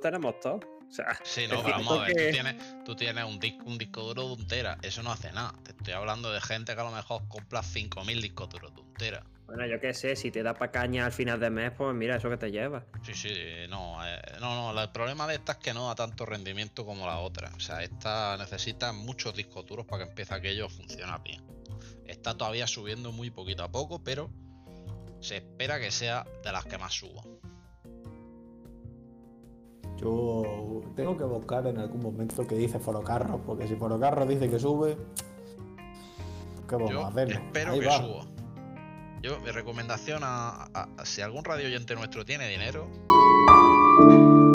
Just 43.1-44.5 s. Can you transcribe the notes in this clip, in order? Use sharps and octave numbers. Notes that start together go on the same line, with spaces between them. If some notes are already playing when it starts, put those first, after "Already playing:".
Already playing: D3 G#3 B5 C#6
D6
D3 A3 E4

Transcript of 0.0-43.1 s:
tenemos todos. O sea, Sí, no, pero vamos a ver, que- tú tienes, tú tienes un, disco, un disco duro de un tera, eso no hace nada. Te estoy hablando de gente que a lo mejor compra 5.000 discos duros de un tera. Bueno, yo qué sé, si te da pa' caña al final de mes, pues mira, eso que te lleva. Sí, sí, no, eh, no, no, el problema de esta es que no da tanto rendimiento como la otra. O sea, esta necesita muchos discos duros para que empiece aquello a funcionar bien. Está todavía subiendo muy poquito a poco, pero se espera que sea de las que más suba. Yo tengo que buscar en algún momento que dice Forocarros, porque si Forocarros dice que sube, ¿qué vamos Yo a hacer? espero Ahí que va. suba. Yo, mi recomendación a, a- a- si algún radio oyente nuestro tiene dinero,